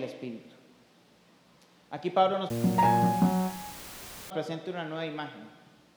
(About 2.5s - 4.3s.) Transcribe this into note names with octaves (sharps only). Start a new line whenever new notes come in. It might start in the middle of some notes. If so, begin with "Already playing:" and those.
Already playing: A#2
F#3
A#5
A#2 G#5
F#3
F#3